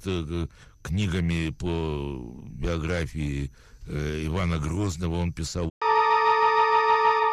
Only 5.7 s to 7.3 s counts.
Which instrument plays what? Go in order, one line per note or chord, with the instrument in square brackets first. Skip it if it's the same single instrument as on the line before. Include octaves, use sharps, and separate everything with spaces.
[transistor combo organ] A4 A#5 D6 D#6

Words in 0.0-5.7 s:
э, книгами по биографии э, Ивана Грозного он писал